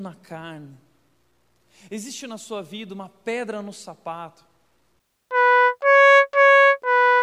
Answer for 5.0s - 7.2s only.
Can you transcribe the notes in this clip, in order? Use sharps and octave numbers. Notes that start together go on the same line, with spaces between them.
B4
C#5
C#5
B4